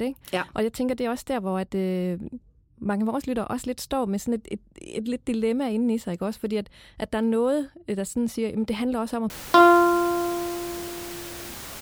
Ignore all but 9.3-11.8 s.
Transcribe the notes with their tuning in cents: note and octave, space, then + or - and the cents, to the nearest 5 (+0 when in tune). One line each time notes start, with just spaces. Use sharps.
F4 -15